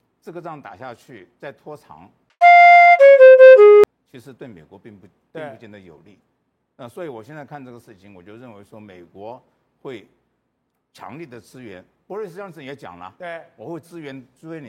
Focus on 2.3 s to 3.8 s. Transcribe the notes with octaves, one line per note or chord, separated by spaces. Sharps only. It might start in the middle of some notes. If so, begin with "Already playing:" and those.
F5
C#5
C5
C5
G#4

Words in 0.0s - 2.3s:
这个仗打下去再拖长，